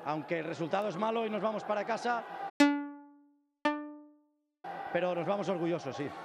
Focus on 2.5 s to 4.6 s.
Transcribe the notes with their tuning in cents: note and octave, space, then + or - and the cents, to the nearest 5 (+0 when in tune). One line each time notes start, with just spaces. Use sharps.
D4 -35
D4 +20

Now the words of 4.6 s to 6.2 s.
pero nos vamos orgullosos, sí.